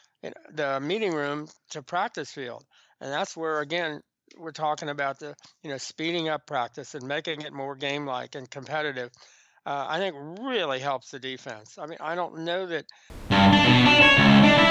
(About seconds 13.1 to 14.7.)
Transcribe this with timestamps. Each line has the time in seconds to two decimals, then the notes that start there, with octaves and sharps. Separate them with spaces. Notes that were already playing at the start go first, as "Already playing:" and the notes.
13.31 G2
13.53 D4
13.65 B2
13.85 D4
14.02 C#5
14.18 C#2
14.43 D4
14.58 E4